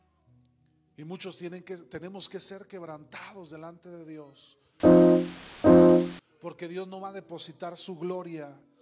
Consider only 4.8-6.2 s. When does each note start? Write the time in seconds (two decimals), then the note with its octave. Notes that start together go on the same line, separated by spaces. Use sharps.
4.83 F3 C4 D#4
5.64 F3 C4 D#4